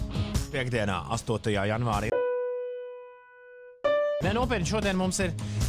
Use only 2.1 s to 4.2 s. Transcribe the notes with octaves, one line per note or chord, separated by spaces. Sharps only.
B4
D5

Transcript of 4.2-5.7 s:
Nē, nopietni, šodien mums ir